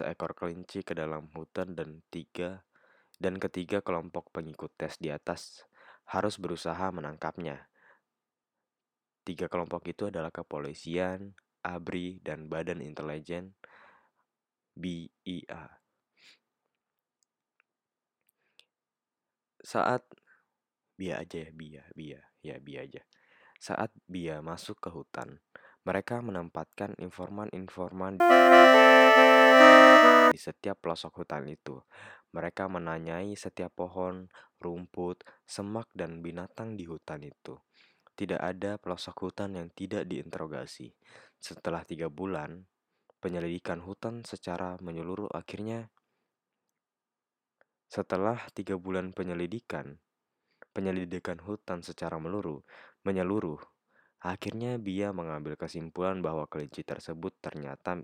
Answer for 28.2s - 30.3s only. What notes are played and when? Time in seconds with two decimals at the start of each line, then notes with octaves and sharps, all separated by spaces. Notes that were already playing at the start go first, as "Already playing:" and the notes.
Already playing: F4
28.29 C4 D5 E5
28.51 D5 E5
28.73 A4
29.17 C4
29.60 D#4
30.03 B3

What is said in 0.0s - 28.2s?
seekor kelinci ke dalam hutan dan tiga dan ketiga kelompok pengikut tes di atas harus berusaha menangkapnya. Tiga kelompok itu adalah kepolisian, ABRI, dan Badan Intelijen BIA. Saat Bia aja ya, Bia, Bia, ya Bia aja. Saat Bia masuk ke hutan, mereka menempatkan informan-informan